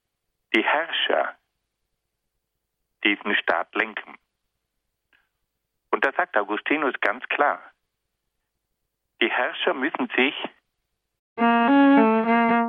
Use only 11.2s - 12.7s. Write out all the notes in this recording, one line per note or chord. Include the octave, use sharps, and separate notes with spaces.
A#3
C#4
A3
A#3